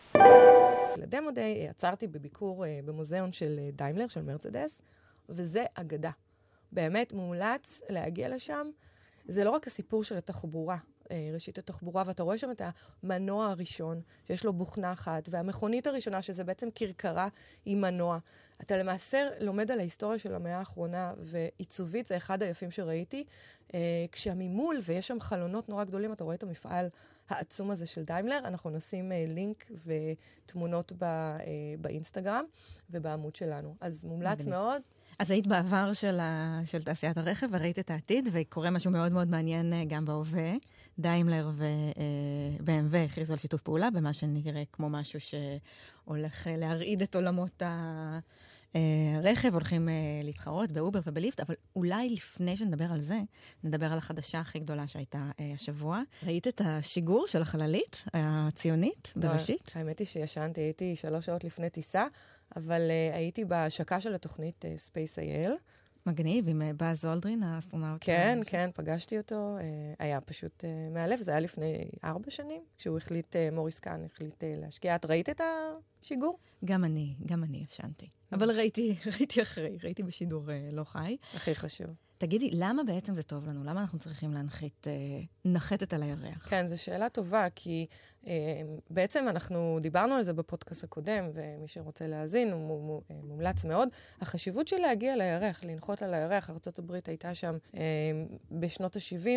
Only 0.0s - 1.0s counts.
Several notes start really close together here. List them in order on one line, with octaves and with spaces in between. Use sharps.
D5 G5 B4 F#5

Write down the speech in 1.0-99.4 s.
לדמו דיי, עצרתי בביקור אה, במוזיאון של אה, דיימלר, של מרצדס, וזה אגדה. באמת מומלץ להגיע לשם. זה לא רק הסיפור של התחבורה, אה, ראשית התחבורה, ואתה רואה שם את המנוע הראשון, שיש לו בוכנה אחת, והמכונית הראשונה, שזה בעצם כרכרה עם מנוע. אתה למעשה לומד על ההיסטוריה של המאה האחרונה, ועיצובית זה אחד היפים שראיתי. אה, כשממול, ויש שם חלונות נורא גדולים, אתה רואה את המפעל העצום הזה של דיימלר. אנחנו נשים אה, לינק ותמונות ב, אה, באינסטגרם ובעמוד שלנו. אז מומלץ. מאוד. אז היית בעבר של, ה... של תעשיית הרכב וראית את העתיד, וקורה משהו מאוד מאוד מעניין גם בהווה. דיימלר ו-BMW הכריזו על שיתוף פעולה במה שנראה כמו משהו שהולך אה, להרעיד את עולמות הרכב, הולכים אה, להתחרות באובר ובליפט, אבל אולי לפני שנדבר על זה, נדבר על החדשה הכי גדולה שהייתה אה, השבוע. ראית את השיגור של החללית הציונית בראשית? האמת היא שישנתי, הייתי שלוש שעות לפני טיסה, אבל הייתי בהשקה של התוכנית uh, Space IL. מגניב, עם אה, באז אולדרין, האסטרונאוט. כן, כן, פגשתי אותו. Uh, היה פשוט מאלף, זה היה לפני ארבע שנים, כשהוא החליט, מוריס קאן החליט להשקיע. את ראית את השיגור? גם אני, גם אני ישנתי. אבל ראיתי, ראיתי אחרי, ראיתי בשידור לא חי. הכי חשוב. תגידי, למה בעצם זה טוב לנו? למה אנחנו צריכים להנחית, אה, נחתת על הירח? כן, זו שאלה טובה, כי אה, בעצם אנחנו דיברנו על זה בפודקאסט הקודם, ומי שרוצה להאזין, הוא אה, מומלץ מאוד. החשיבות של להגיע לירח, לנחות על הירח, ארה"ב הייתה שם אה, בשנות ה-70,